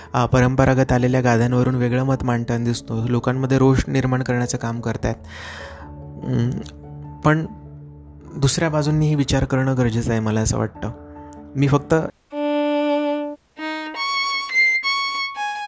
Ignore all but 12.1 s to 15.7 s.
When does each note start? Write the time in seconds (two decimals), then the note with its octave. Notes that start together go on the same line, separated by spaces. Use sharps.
12.33 D4
13.58 D#4
13.97 C#6
14.51 C7
14.84 C#6
15.36 G#5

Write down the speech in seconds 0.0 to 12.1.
परंपरागत आलेल्या गाद्यांवरून वेगळं मत मांडताना दिसतो. लोकांमध्ये रोष निर्माण करण्याचं काम करत आहेत पण दुसऱ्या बाजूंनीही विचार करणं गरजेचं आहे मला असं वाटतं. मी फक्त